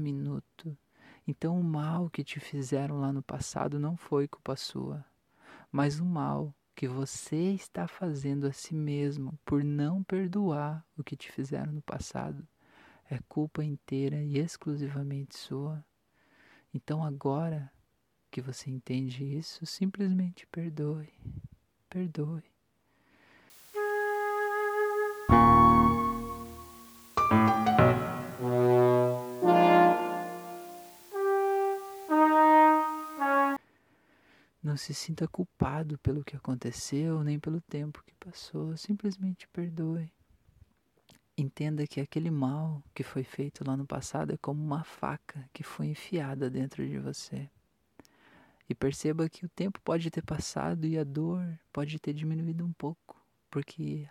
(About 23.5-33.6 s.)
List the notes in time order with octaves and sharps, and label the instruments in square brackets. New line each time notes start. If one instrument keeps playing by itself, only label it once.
[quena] G#4
[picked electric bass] D#1 A#2 [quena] C#6
[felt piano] D6
A2
G5
F#5
B1
[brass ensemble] B2
F3 G#3 A#3 D4 D#4 F4
[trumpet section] G4
D#4
C#4